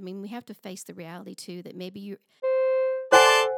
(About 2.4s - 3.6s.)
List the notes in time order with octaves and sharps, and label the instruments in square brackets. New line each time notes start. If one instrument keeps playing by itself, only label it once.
[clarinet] C5
[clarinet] A4 [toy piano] C5 F#5 G#5 [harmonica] D5 A5 C6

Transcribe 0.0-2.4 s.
I mean, we have to face the reality too that maybe you're